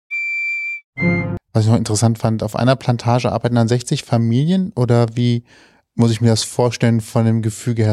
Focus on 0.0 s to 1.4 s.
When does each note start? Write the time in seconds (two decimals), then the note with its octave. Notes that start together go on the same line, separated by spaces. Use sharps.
0.11 D7
0.98 G#1 C#3 F3 C7